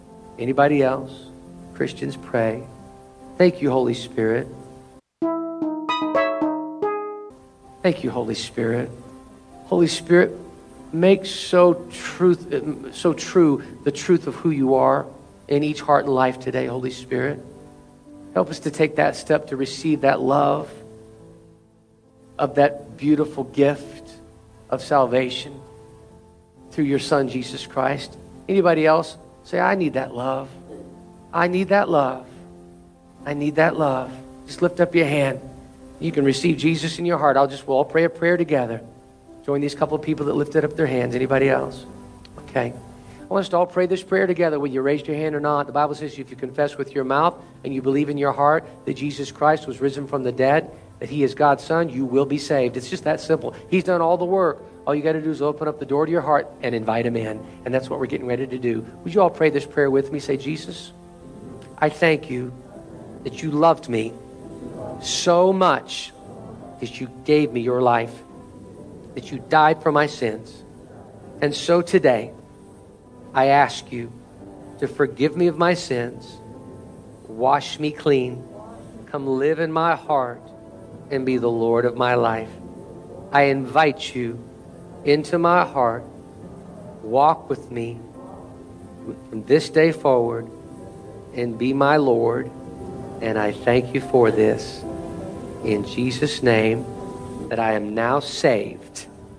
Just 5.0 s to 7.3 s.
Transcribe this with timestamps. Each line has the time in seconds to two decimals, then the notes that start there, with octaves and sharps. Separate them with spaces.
5.22 E4
5.62 D#4
5.89 B5 D#6
6.02 D#4
6.15 C#5 E5
6.41 D#4
6.82 G#4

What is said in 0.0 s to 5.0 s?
Anybody else? Christians, pray. Thank you, Holy Spirit.